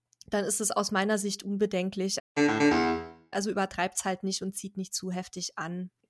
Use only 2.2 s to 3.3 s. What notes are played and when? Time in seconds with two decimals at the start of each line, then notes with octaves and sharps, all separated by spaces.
2.37 D3
2.48 A2
2.60 D3
2.71 E2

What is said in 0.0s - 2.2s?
dann ist es aus meiner Sicht unbedenklich.